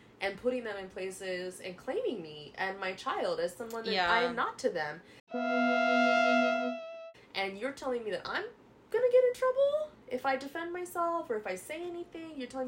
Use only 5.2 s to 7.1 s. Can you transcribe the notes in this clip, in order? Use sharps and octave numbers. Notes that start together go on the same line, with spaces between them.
B3 E5 F5